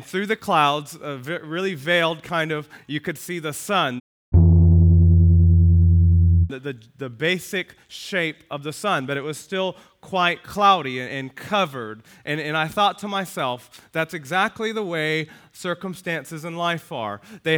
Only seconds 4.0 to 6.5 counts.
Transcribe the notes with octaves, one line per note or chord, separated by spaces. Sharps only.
F2 E3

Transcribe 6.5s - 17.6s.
the, the, the basic shape of the sun, but it was still quite cloudy and, and covered. And, and I thought to myself, that's exactly the way circumstances in life are. They